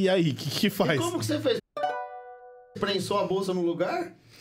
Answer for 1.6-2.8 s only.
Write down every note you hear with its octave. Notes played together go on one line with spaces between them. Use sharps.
D5
F#5
B4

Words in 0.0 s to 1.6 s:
E aí, o que, que faz? E como que você fez?